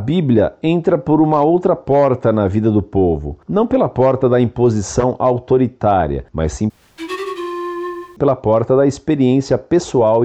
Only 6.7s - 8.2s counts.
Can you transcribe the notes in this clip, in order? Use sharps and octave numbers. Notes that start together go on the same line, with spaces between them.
E4
F#4
G4
F#4
F4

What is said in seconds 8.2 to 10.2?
pela porta da experiência pessoal